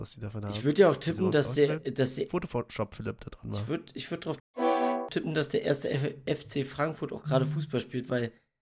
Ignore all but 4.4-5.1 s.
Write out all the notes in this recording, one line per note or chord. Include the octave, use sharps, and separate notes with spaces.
B3 E4 G4 C#5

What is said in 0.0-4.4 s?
was die davon haben. Ich würde ja auch tippen, dass der, dass der, Photoshop Philipp da drin war. ich würde, ich würde darauf